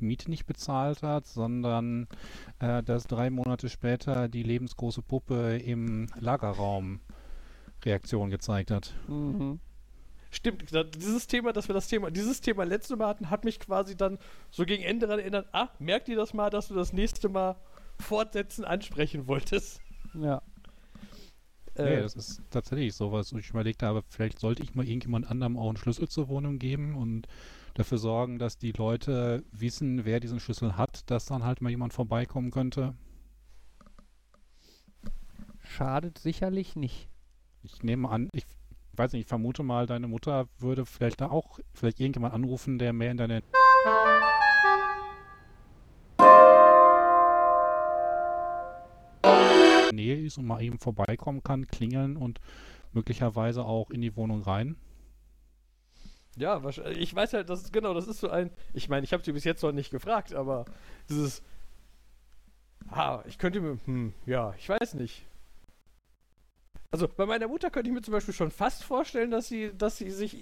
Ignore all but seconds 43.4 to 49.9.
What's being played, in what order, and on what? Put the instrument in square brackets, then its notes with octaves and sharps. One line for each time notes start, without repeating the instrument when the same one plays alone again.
[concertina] C5
A3
D5
A5
G#5
G4
[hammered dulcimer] F4 C5 D5 D#5
[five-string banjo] G3 B3 A4 [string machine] E4 F#4 G6